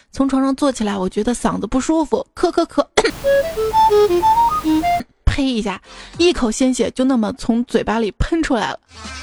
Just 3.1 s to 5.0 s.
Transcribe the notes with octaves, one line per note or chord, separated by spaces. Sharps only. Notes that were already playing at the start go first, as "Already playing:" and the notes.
C#5
E5
A4
A5
G#4
F4
A5
A#5
D#6
D#4
F5